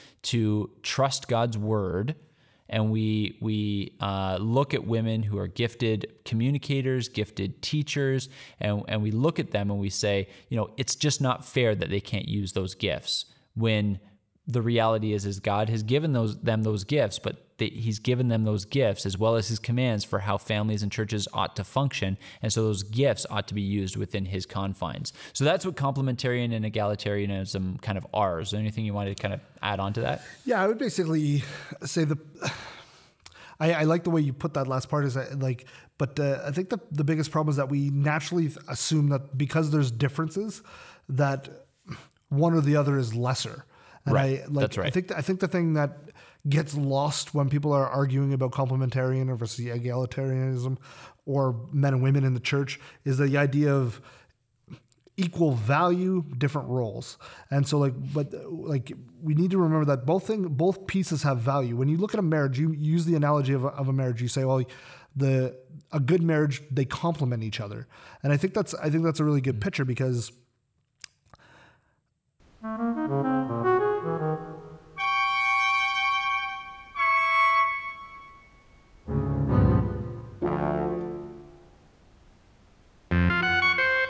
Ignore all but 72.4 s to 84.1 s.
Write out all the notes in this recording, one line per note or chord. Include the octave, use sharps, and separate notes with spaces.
A3
A#3
D#4
C#3
C4
A#2
F#4
G#4
E3
D#3
G5 C#6
E4 C#6
D2 G#2 C#3
C#2 G2 A#2 F3 G3 B3
D2 F3
F2
F4
F#5
C#6
C5